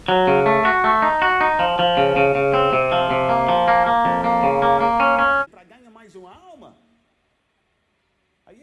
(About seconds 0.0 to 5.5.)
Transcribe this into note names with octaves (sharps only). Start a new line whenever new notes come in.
F#3
C#3
A3
F#4
A3
D#4
F#4
D#4
F3
F3
C#3
C#3
C#3
C4
C3
F3
C3
A#3
F3
A#3
A#3
F2
A#3
C#3
A#3
A#3
C#4
C#4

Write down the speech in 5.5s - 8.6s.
para ganhar mais uma alma. Aí